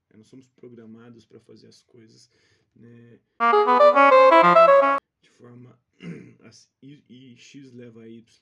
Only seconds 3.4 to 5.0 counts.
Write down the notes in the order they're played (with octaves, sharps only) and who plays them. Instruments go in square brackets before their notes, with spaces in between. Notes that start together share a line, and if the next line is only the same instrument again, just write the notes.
[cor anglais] A#3
G#4
B3
D5
C#4
C5
E4
F3
E5
C#5
C#4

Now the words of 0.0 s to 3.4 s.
Né? Nós somos programados para fazer as coisas né,